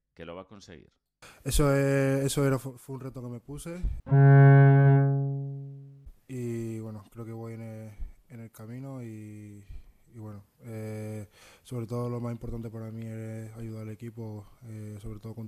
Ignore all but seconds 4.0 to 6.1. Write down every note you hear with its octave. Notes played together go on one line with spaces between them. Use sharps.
C#3